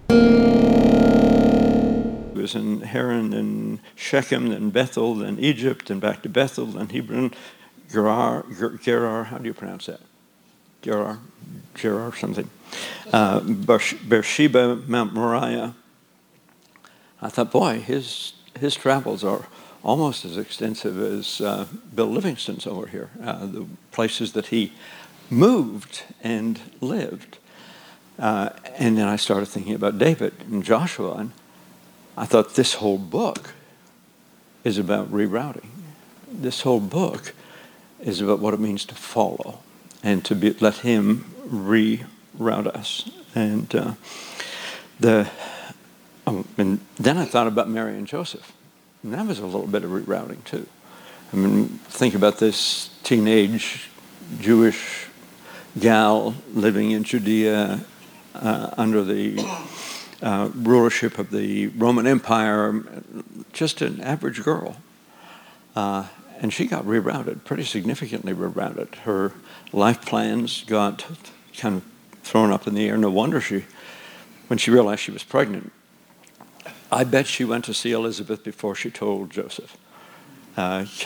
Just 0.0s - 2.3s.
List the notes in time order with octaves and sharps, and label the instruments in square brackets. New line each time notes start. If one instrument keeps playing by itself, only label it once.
[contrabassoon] D1 [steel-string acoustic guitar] A#3